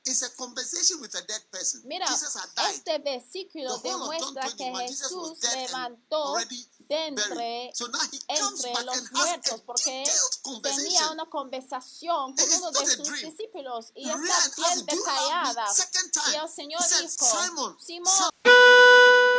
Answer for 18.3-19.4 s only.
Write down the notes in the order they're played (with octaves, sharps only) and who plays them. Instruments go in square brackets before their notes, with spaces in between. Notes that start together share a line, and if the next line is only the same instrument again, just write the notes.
[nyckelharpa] B4